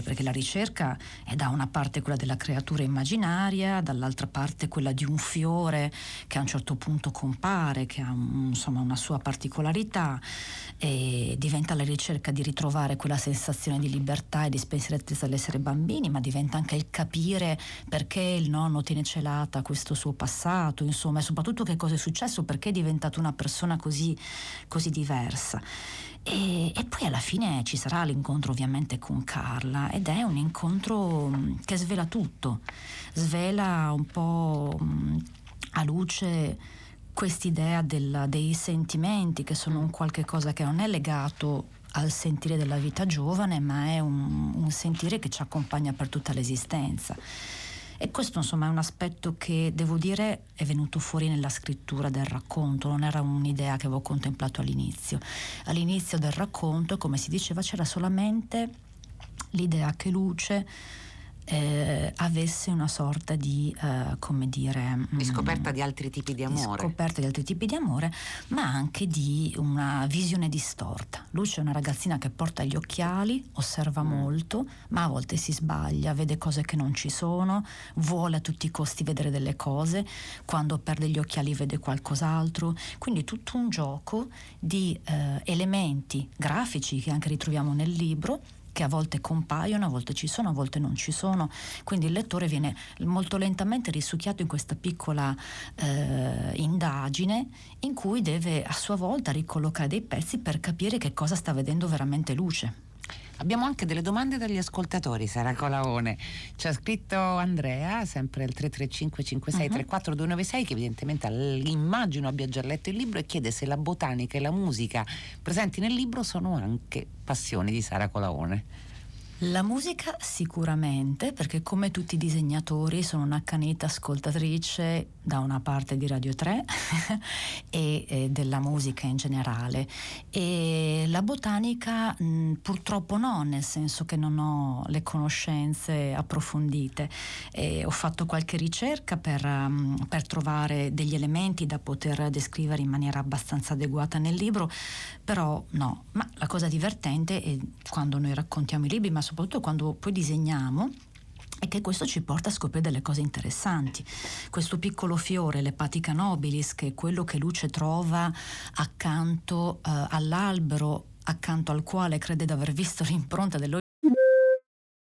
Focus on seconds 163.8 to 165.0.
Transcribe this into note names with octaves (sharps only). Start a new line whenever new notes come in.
D#4
B3
C5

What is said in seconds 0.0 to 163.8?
perché la ricerca è da una parte quella della creatura immaginaria, dall'altra parte quella di un fiore che a un certo punto compare, che ha insomma, una sua particolarità e diventa la ricerca di ritrovare quella sensazione di libertà e di spensieratezza dell'essere bambini, ma diventa anche il capire perché il nonno tiene celata questo suo passato, insomma, e soprattutto che cosa è successo, perché è diventato una persona così, così diversa. E, e, poi alla fine ci sarà l'incontro ovviamente con Carla ed è un incontro mm, che svela tutto, svela un po' mm, a luce quest'idea del, dei sentimenti che sono un qualche cosa che non è legato al sentire della vita giovane ma è un, un sentire che ci accompagna per tutta l'esistenza. E questo insomma è un aspetto che devo dire è venuto fuori nella scrittura del racconto, non era un'idea che avevo contemplato all'inizio. All'inizio del racconto, come si diceva, c'era solamente l'idea che Luce eh, avesse una sorta di, eh, come dire... Di mm, scoperta di altri tipi di amore. Di scoperta di altri tipi di amore, ma anche di una visione distorta. Luce è una ragazzina che porta gli occhiali, osserva mm. molto, ma a volte si sbaglia, vede cose che non ci sono, vuole a tutti i costi vedere delle cose, quando perde gli occhiali vede qualcos'altro, quindi tutto un gioco di eh, elementi grafici che anche ritroviamo nel libro che a volte compaiono, a volte ci sono, a volte non ci sono, quindi il lettore viene molto lentamente risucchiato in questa piccola eh, indagine in cui deve a sua volta ricollocare dei pezzi per capire che cosa sta vedendo veramente luce. Abbiamo anche delle domande dagli ascoltatori, Sara Colaone. Ci ha scritto Andrea, sempre al 335 56 34 296, che evidentemente immagino abbia già letto il libro e chiede se la botanica e la musica presenti nel libro sono anche passioni di Sara Colaone. La musica sicuramente, perché come tutti i disegnatori sono un'accanita ascoltatrice da una parte di Radio 3 e, e, della musica in generale. E la botanica mh, purtroppo no, nel senso che non ho le conoscenze approfondite. E ho fatto qualche ricerca per, um, per trovare degli elementi da poter descrivere in maniera abbastanza adeguata nel libro, però no. Ma la cosa divertente è quando noi raccontiamo i libri, ma soprattutto quando poi disegniamo, è che questo ci porta a scoprire delle cose interessanti. Questo piccolo fiore, l'epatica nobilis, che è quello che Luce trova accanto uh, all'albero accanto al quale crede di aver visto l'impronta dello